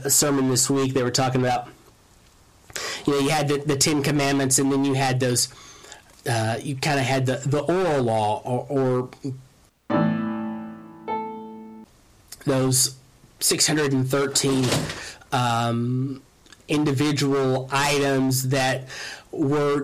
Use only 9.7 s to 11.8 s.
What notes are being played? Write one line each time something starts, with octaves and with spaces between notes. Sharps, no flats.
A2 E3 D5
A4